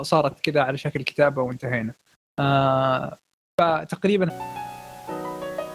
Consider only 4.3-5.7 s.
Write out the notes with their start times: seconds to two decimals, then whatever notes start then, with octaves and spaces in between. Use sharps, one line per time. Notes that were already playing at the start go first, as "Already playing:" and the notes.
Already playing: B2 F#3 C#4 F#5
4.40 A5
4.56 G#5
5.08 D#3 F#3 B3 D#4 A5
5.25 B5
5.42 C#5
5.58 D#5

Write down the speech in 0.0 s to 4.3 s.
صارت كذا على شكل كتابة وانتهينا. آه فتقريبا